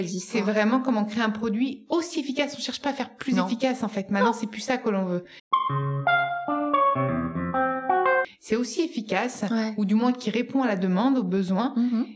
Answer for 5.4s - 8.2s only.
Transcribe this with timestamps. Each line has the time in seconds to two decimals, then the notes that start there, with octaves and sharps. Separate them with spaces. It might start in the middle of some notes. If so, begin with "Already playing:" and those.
5.53 C6
5.70 C#3
6.07 F5
6.48 D4
6.74 C#5
6.95 C3
7.09 E2
7.35 F2
7.54 C4
7.89 F#4
8.06 C5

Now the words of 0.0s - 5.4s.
c'est vraiment comment créer un produit aussi efficace. On cherche pas à faire plus Non. efficace en fait. Maintenant, c'est plus ça que l'on veut.